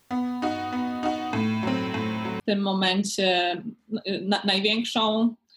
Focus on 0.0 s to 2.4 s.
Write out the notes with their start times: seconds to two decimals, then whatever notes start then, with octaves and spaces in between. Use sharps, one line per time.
0.11 B3
0.42 D#4 F#4
0.72 B3
1.03 D#4 F#4
1.33 A2
1.63 F#3 C4
1.94 A2
2.25 F#3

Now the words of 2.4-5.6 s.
W tym momencie y, na, największą,